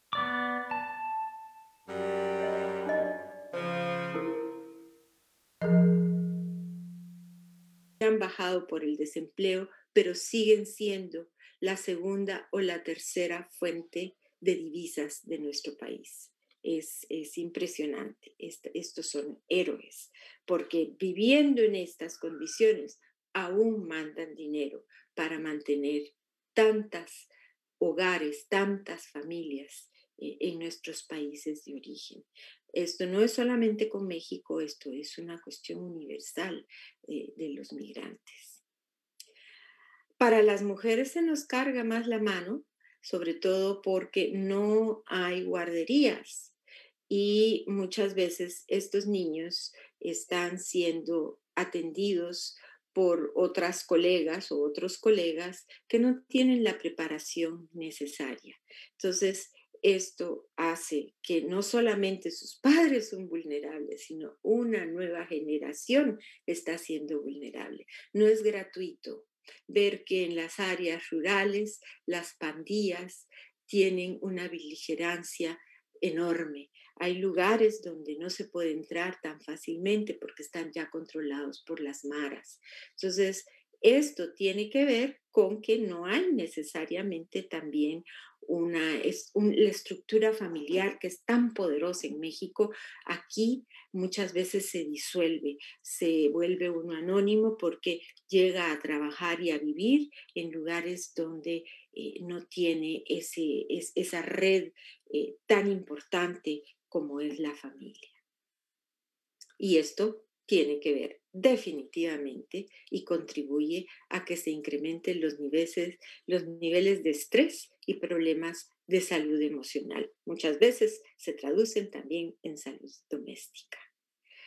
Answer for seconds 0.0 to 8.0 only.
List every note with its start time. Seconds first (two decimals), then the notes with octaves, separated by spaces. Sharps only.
0.13 B3 D5 D6
0.71 A5
1.87 F#2 G3
2.40 C#5 D#5
2.86 D4 D#5
3.00 D5
3.53 C#3 F3 C5
4.14 E4 A#4
5.62 F3 G#4 A#4 D#5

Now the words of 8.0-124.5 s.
han bajado por el desempleo, pero siguen siendo la segunda o la tercera fuente de divisas de nuestro país. Es, impresionante. estos son héroes, porque viviendo en estas condiciones aún mandan dinero para mantener tantas hogares, tantas familias eh, en nuestros países de origen. Esto no es solamente con México, esto es una cuestión universal eh, de los migrantes. Para las mujeres se nos carga más la mano, sobre todo porque no hay guarderías y muchas veces estos niños están siendo atendidos por otras colegas o otros colegas que no tienen la preparación necesaria. Entonces, esto hace que no solamente sus padres son vulnerables, sino una nueva generación está siendo vulnerable. No es gratuito ver que en las áreas rurales las pandillas tienen una beligerancia enorme. Hay lugares donde no se puede entrar tan fácilmente porque están ya controlados por las maras. Entonces, esto tiene que ver con que no hay necesariamente también una, es la estructura familiar que es tan poderosa en México, aquí muchas veces se disuelve, se vuelve uno anónimo porque llega a trabajar y a vivir en lugares donde eh, no tiene ese, esa red eh, tan importante como es la familia. Y esto tiene que ver definitivamente y contribuye a que se incrementen los niveles, los niveles de estrés y problemas de salud emocional. Muchas veces se traducen también en salud doméstica.